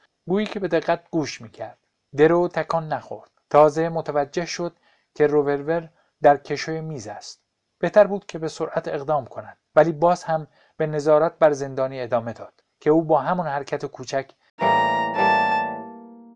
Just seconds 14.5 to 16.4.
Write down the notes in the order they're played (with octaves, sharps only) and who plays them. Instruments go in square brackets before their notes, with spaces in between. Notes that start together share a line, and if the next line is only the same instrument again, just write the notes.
[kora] A2 E3 G3 A#3 [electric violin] A#5
[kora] A2 E3 G3 A#3 [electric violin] A5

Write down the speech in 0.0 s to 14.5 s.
گویی که به دقت گوش می‌کرد. درو تکان نخورد. تازه متوجه شد که روورور در کشوی میز است. بهتر بود که به سرعت اقدام کند. ولی باز هم به نظارت بر زندانی ادامه داد که او با همان حرکت کوچک